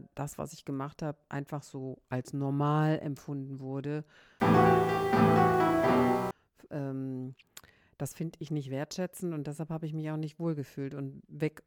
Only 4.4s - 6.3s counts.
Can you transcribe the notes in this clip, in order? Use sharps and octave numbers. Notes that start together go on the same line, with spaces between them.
A2 E3 G4
F#4
G4
G4
A2 E3 G4
F#4
E4
B2 F#3 G4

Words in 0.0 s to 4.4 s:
das, was ich gemacht habe, einfach so als normal empfunden wurde.